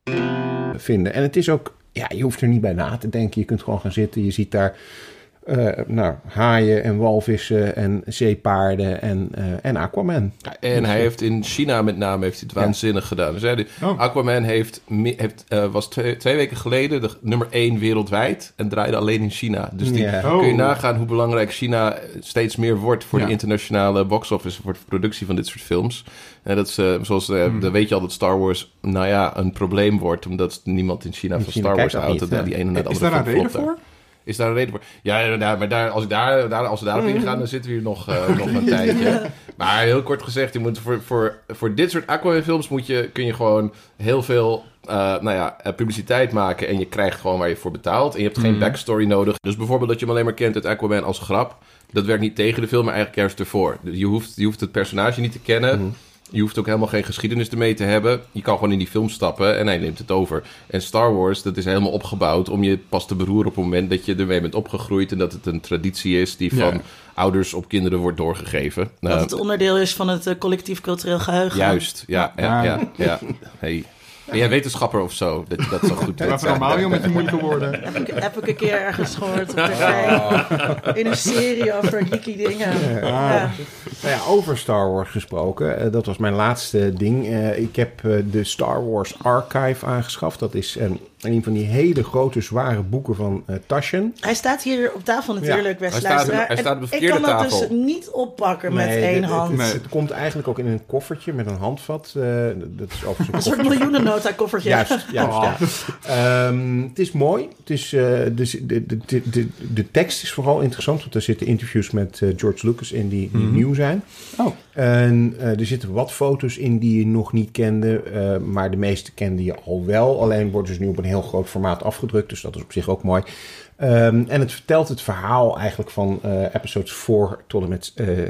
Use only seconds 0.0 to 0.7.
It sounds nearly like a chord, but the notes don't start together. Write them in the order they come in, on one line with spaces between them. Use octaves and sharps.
C3 F3 B3